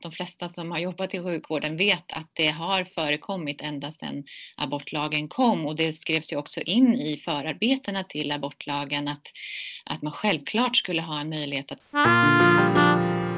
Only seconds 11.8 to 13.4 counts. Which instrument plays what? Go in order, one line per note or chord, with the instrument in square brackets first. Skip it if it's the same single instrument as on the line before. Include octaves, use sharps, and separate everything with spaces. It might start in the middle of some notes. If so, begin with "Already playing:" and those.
[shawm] D4
[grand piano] A#2 [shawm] F4
[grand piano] D3
F3
G3
[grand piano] F3 [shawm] D4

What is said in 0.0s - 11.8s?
de flesta som har jobbat i sjukvården vet att det har förekommit ända sedan abortlagen kom och det skrevs ju också in i förarbetena till abortlagen att, att man självklart skulle ha en möjlighet att